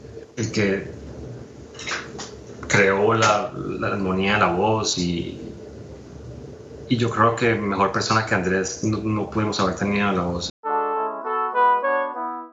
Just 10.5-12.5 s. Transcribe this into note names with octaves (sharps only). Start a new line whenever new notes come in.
G#3 D4 F#4 A4
G#3 C#4 E4
B3 F#4 A4
G#3 B3 F#4 B4
B3 D4 F#4 C#5
B3 E4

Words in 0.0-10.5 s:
el que creó la, la, armonía de la voz y, y yo creo que mejor persona que Andrés no, no pudimos haber tenido la voz